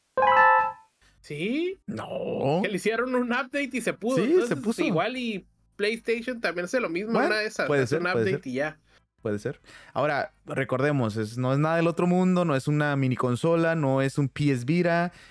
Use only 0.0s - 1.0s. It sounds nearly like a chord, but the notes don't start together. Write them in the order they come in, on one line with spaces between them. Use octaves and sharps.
C5 G#5 B5 E6 A5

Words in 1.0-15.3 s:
Sí. No. Que le hicieron un update y se pudo. Sí, se puso. Igual y PlayStation también hace lo mismo. una de esas. Puede ser, un update y ya. Puede ser. Ahora, recordemos, no es nada del otro mundo, no es una mini consola, no es un PS Vita,